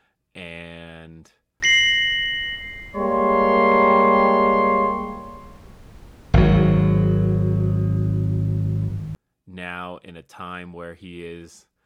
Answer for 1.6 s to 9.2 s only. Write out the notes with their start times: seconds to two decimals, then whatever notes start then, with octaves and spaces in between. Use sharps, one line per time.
1.63 A#6 C7 F#7
2.96 G3 G#3 A#3 C#5 C6
6.34 G#1 F#3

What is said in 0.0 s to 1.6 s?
And